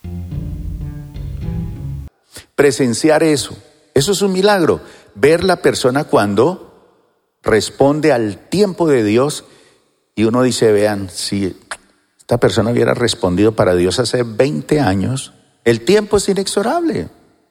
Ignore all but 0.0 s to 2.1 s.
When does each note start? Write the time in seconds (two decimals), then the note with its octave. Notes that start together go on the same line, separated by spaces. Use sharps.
0.04 F2
0.31 E1 A1 F2 D3
0.81 D3
1.14 G1 C#2
1.41 D1 A#1 G2 E3
1.72 C#2 C#3